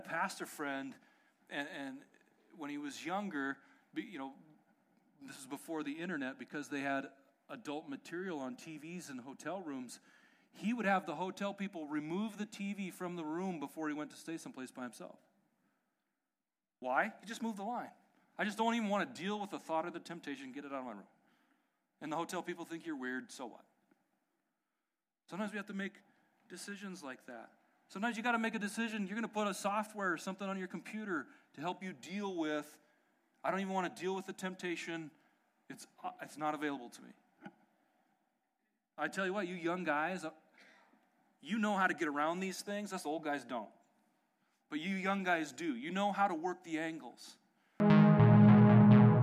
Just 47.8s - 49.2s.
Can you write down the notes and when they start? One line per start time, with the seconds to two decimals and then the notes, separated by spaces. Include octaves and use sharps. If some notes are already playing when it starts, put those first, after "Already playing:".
Already playing: E3 G#3
47.90 D#3
48.19 A#2
48.48 B2
48.69 A#2
48.91 B2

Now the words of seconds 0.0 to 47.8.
a pastor friend, and, and when he was younger, you know, this is before the internet because they had adult material on TVs in hotel rooms. He would have the hotel people remove the TV from the room before he went to stay someplace by himself. Why? He just moved the line. I just don't even want to deal with the thought of the temptation, get it out of my room. And the hotel people think you're weird, so what? Sometimes we have to make decisions like that. Sometimes you got to make a decision. You're going to put a software or something on your computer to help you deal with. I don't even want to deal with the temptation. It's, uh, it's not available to me. I tell you what, you young guys, uh, you know how to get around these things. Us old guys don't. But you young guys do. You know how to work the angles.